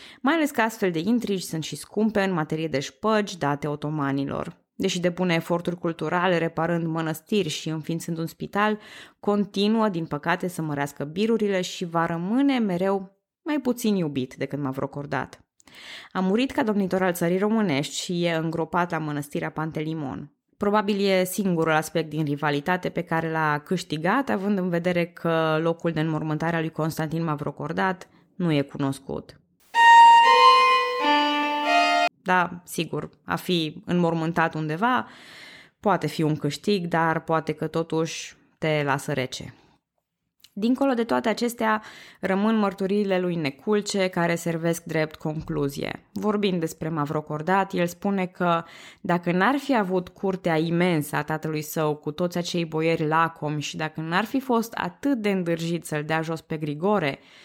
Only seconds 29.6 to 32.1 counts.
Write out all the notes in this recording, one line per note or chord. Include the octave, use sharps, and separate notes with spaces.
A#5
B4 C6
D4
D#5 F5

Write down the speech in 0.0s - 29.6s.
mai ales că astfel de intrigi sunt și scumpe în materie de șpăgi date otomanilor. Deși depune eforturi culturale reparând mănăstiri și înființând un spital, continuă, din păcate, să mărească birurile și va rămâne mereu mai puțin iubit decât m-a vrocordat. A murit ca domnitor al țării românești și e îngropat la mănăstirea Pantelimon. Probabil e singurul aspect din rivalitate pe care l-a câștigat, având în vedere că locul de înmormântare a lui Constantin Mavrocordat nu e cunoscut.